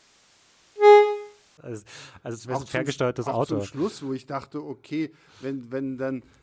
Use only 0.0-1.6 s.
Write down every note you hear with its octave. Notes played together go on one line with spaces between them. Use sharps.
G#4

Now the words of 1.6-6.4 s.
als, als wäre es ein ferngesteuertes auch Auto. Zum Schluss, wo ich dachte, okay, wenn, wenn dann